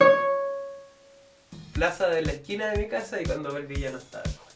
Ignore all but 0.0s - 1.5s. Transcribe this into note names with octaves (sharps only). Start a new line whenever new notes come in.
C#5